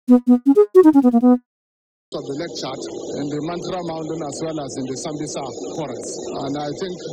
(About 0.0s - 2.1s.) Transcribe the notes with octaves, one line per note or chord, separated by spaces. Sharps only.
B3
B3
C#4
G#4
F#4
D#4
C#4
B3
A#3
B3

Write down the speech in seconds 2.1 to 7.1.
of the Lake Chad, in the Mandara Mountain as well as in the Sambisa forest. And I think